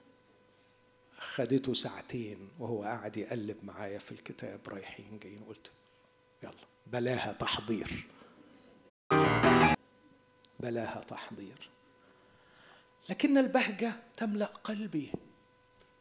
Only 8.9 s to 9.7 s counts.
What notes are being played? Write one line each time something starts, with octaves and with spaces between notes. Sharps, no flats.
F#2 D#3 G4 D#6
A#1
E2 B2 E3 B3 G4 E5
D#2 G#5 D7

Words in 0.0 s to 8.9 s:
خدته ساعتين وهو قاعد يقلب معايا في الكتاب رايحين جايين. قلت يلا بلاها تحضير.